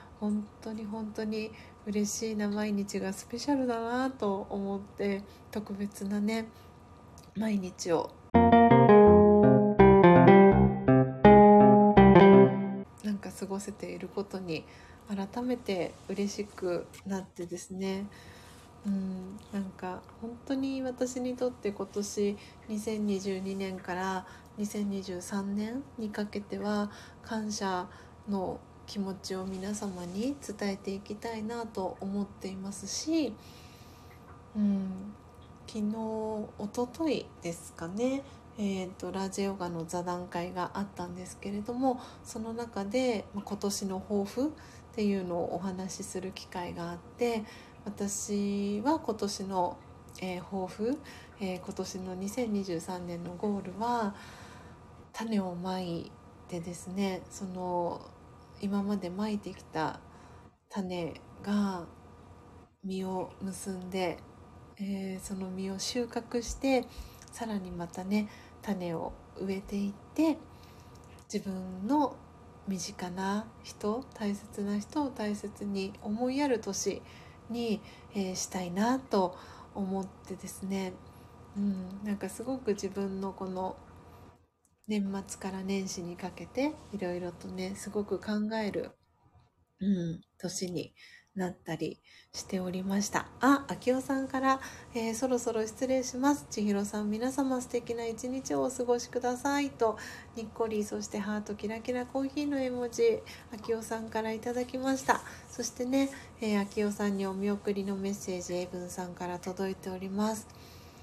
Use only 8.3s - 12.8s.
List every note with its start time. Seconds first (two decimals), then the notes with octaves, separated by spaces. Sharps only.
8.34 F2 A#3
8.52 A#3
8.71 C3 A#3
8.89 G#3
9.07 F2
9.43 C3
9.79 C2 G3
10.04 F3
10.16 C3
10.28 G3
10.52 C2
10.88 C3
11.24 C2 G#3
11.60 C3
11.97 C2 G3
12.15 F3
12.21 G3
12.33 C3